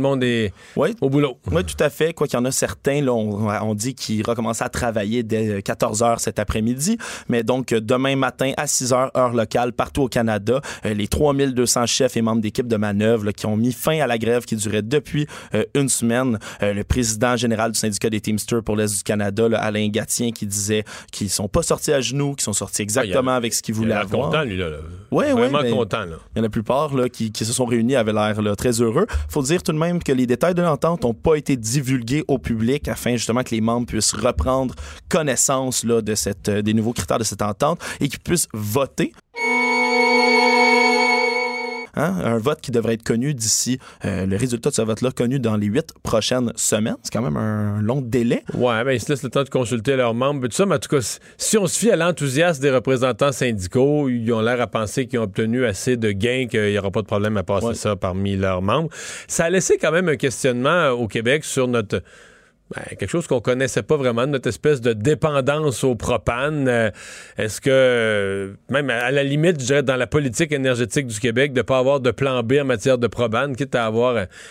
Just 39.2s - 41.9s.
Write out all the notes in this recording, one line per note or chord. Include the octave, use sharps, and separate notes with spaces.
B3 A4 A#4 C#7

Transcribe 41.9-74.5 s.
Hein, un vote qui devrait être connu d'ici euh, le résultat de ce vote-là connu dans les huit prochaines semaines. C'est quand même un long délai. Ouais, ben, ils se laissent le temps de consulter leurs membres. mais Tout ça, mais en tout cas, si- on se fie à l'enthousiasme des représentants syndicaux, ils ont l'air à penser qu'ils ont obtenu assez de gains qu'il n'y aura pas de problème à passer Ouais. ça parmi leurs membres. Ça laissé quand même un questionnement euh, au Québec sur notre. ben, quelque chose qu'on connaissait pas vraiment, notre espèce de dépendance au propane. Euh, Est-ce que, euh, même à la limite, je dirais, dans la politique énergétique du Québec, de pas avoir de plan B en matière de propane, quitte à avoir